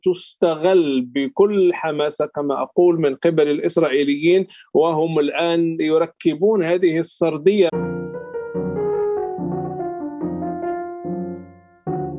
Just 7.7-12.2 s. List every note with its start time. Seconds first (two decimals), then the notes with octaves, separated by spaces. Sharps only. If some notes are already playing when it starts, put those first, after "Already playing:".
7.72 F2 D3 F3 A#4
8.14 B4
8.34 A#4
8.54 F2 D3 F#3 A#4
8.76 G#4
8.92 A#4
8.96 G#4
9.17 F#4
9.38 F2 D3 F3 D4
9.52 F#4
9.65 F#4
9.79 F4
10.00 D4
10.21 F2 F3 D#4
10.42 F4
10.62 F4
11.04 F#2 F3
11.86 D#2 D3 F3 F#4